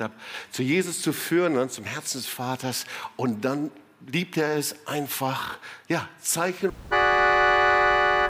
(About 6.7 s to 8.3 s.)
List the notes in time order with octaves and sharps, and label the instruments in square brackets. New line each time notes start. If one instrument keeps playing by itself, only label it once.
[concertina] F#4 G#4 D5 B5 F#6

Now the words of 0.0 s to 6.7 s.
habe, zu Jesus zu führen und zum Herzen des Vaters und dann liebt er es einfach, ja, Zeichen